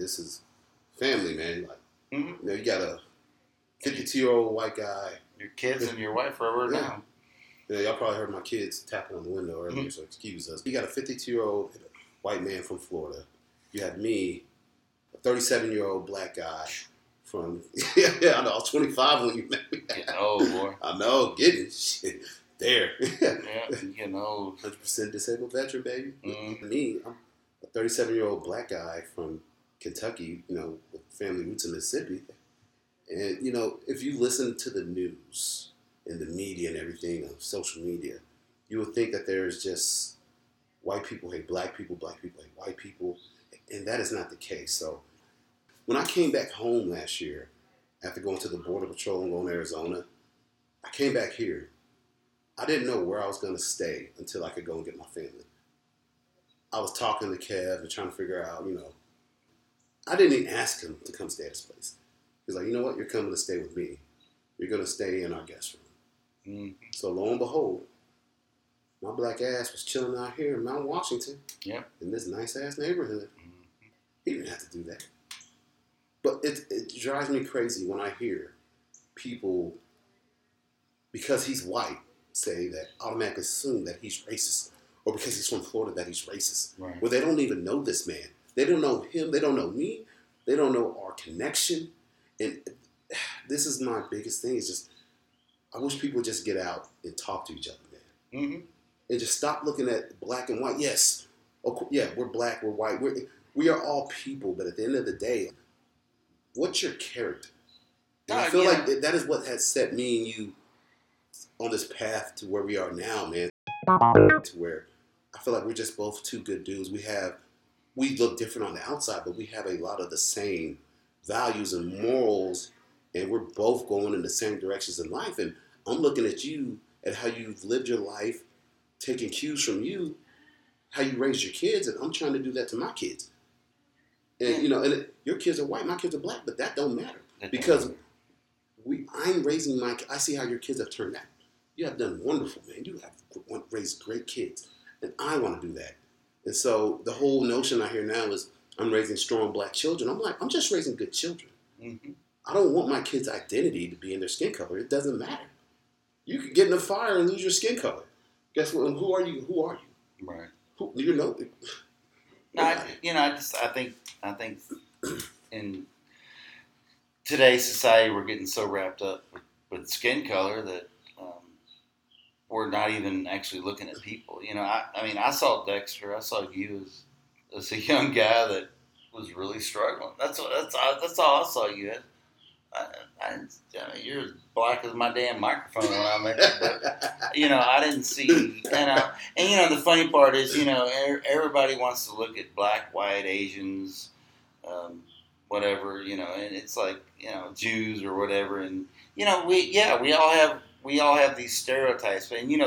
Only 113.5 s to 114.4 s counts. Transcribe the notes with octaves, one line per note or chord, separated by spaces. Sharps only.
G#5
F#3
A#2
G#1
D#4